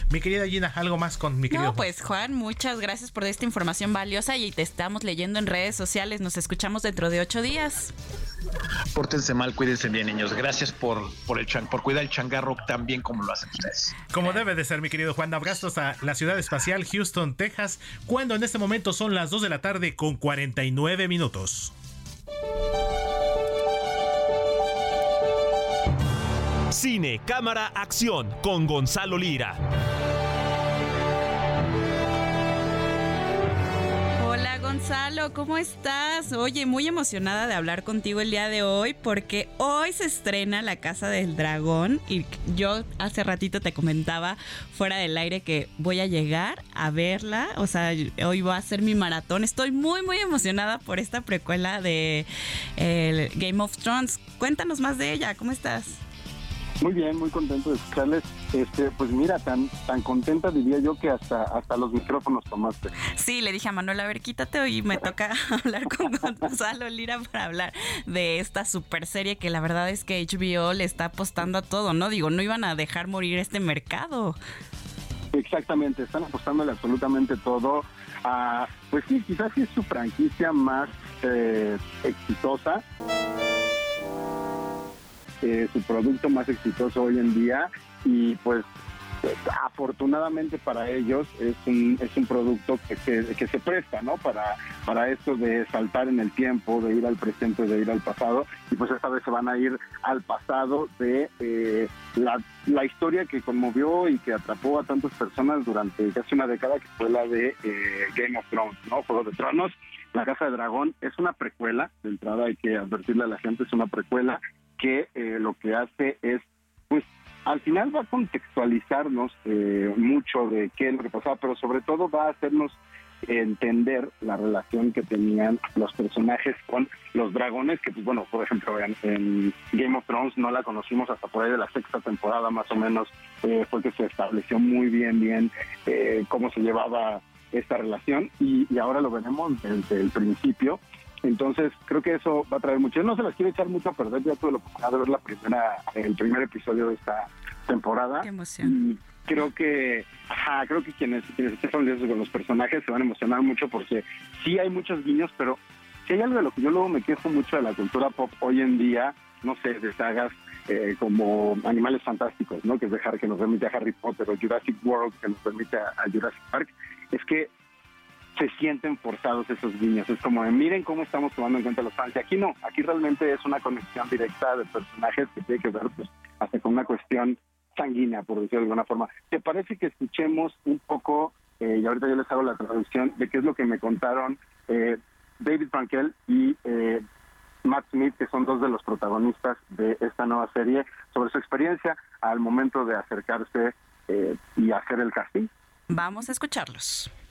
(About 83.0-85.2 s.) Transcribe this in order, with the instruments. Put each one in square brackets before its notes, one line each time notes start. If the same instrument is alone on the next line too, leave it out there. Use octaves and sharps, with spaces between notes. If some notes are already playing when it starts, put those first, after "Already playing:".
Already playing: [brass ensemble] A2 E3 A#3
[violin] E5
D5
[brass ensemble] G2 E3 A#3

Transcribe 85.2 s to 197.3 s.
eh, su producto más exitoso hoy en día y pues afortunadamente para ellos es un, es un producto que se, que se presta, ¿no? Para, para esto de saltar en el tiempo, de ir al presente, de ir al pasado, y pues esta vez se van a ir al pasado de eh, la, la, historia que conmovió y que atrapó a tantas personas durante casi una década, que fue la de eh, Game of Thrones, ¿no? Juego de Tronos. La Casa de Dragón es una precuela, de entrada hay que advertirle a la gente, es una precuela que eh, lo que hace es pues al final va a contextualizarnos eh, mucho de qué es lo que pasaba, pero sobre todo va a hacernos entender la relación que tenían los personajes con los dragones, que pues bueno, por ejemplo, en, Game of Thrones no la conocimos hasta por ahí de la sexta temporada más o menos, eh, fue que se estableció muy bien, bien eh, cómo se llevaba esta relación y, y ahora lo veremos desde el principio entonces, creo que eso va a traer mucho. Yo no se las quiero echar mucho a perder, ya tuve la oportunidad de ver la primera, el primer episodio de esta temporada. Qué emoción. Y creo que, ajá, creo que quienes, quienes estén familiarizados con los personajes se van a emocionar mucho porque sí hay muchos guiños, pero si hay algo de lo que yo luego me quejo mucho de la cultura pop hoy en día, no sé, de sagas eh, como Animales Fantásticos, ¿no? Que es dejar que nos permite a Harry Potter o Jurassic World que nos permite a Jurassic Park, es que se sienten forzados esos guiños. Es como miren cómo estamos tomando en cuenta los fans. Y aquí no, aquí realmente es una conexión directa de personajes que tiene que ver pues, hasta con una cuestión sanguínea, por decirlo de alguna forma. ¿Te parece que escuchemos un poco, eh, y ahorita yo les hago la traducción, de qué es lo que me contaron eh, David Frankel y eh, Matt Smith, que son dos de los protagonistas de esta nueva serie, sobre su experiencia al momento de acercarse y hacer el casting? Vamos a escucharlos.